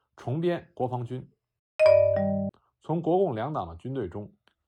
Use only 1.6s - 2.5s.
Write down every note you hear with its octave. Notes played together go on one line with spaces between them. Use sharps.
D#5
G2 D5
D#3 G3